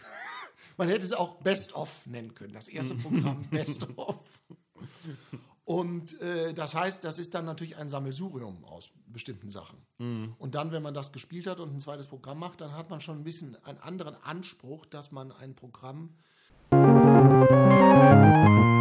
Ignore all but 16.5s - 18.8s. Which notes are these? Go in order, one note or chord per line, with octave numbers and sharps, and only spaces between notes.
C#3 F4
G4
A#3
G4
C#3 G#4
F4
C3 G4
C3 G4
C5
C3 C#5
G3
C6
C4 A#5
C#3 G#5
G5
G#2 F5
D#3 G5
G#5
G#2 C6
A#2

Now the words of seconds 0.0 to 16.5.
Man hätte es auch Best of nennen können. Das erste Programm Best of. Und äh, das heißt, das ist dann natürlich ein Sammelsurium aus bestimmten Sachen. Und dann, wenn man das gespielt hat und ein zweites Programm macht, dann hat man schon ein bisschen einen anderen Anspruch, dass man ein Programm